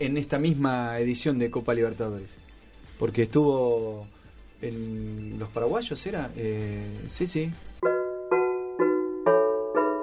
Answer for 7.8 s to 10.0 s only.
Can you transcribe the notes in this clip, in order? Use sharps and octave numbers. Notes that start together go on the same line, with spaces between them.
F#4 B4 D#5
F#4 B4 F#5 A5
D#4 F#4 B4
A4 C#5 E5 G#5 B5
D#4 G#4 B4 E5 B5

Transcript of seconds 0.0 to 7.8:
en esta misma edición de Copa Libertadores. Porque estuvo en los paraguayos, ¿era? Eh, sí, sí.